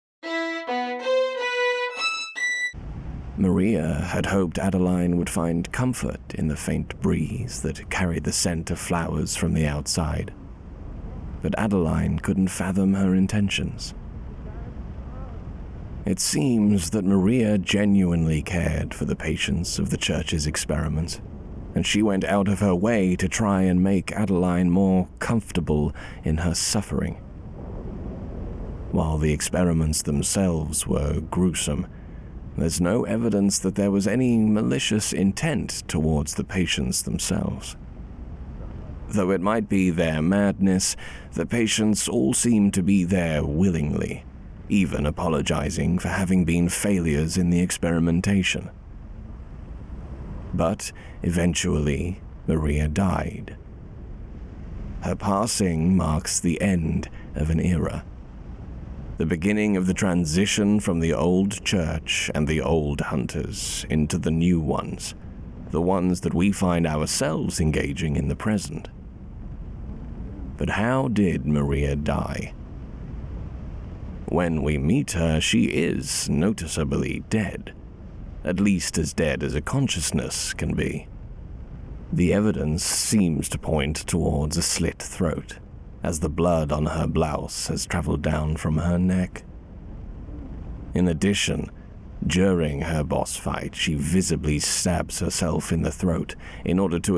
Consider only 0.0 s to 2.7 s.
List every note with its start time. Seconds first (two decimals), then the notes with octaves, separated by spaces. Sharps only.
0.25 E4
0.67 B3
1.02 C5
1.40 B4
1.96 E6
2.37 B6